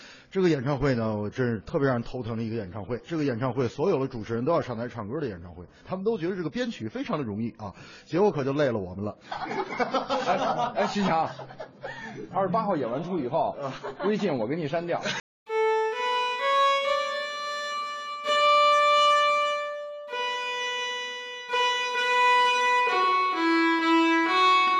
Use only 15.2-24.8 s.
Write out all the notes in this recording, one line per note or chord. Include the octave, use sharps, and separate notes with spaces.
A4
B4
C#5
D5
D5
B4
B4
B4
F#4
E4
E4
F#4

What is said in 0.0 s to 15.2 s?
这个演唱会呢，我真是特别让人头疼的一个演唱会。这个演唱会所有的主持人都要上台唱歌的演唱会，他们都觉得这个编曲非常的容易啊，结果可就累了我们了。哎哎，徐强，二十八号演完出以后，微信我给你删掉，